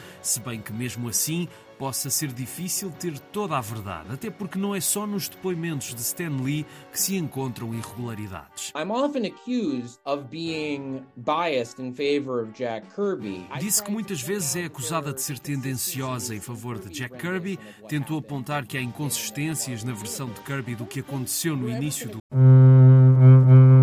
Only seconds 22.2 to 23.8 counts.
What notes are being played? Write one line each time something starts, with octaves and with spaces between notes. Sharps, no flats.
C3
C3
C3